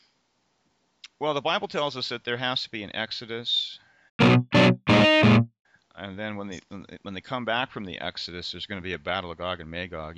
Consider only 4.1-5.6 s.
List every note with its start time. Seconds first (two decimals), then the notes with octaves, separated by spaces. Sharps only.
4.20 B2 F#3 A#3
4.54 B2 F#3 D4
4.89 A#2 G#3 D#4
5.23 A#2 G#3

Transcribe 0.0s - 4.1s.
well, the Bible tells us that there has to be an exodus,